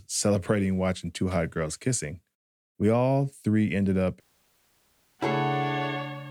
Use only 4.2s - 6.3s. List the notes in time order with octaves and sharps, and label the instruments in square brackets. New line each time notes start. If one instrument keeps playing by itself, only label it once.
[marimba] C#3 A3 [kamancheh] D4 C#5 [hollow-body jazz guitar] E4 G#4 A4 [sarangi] F#5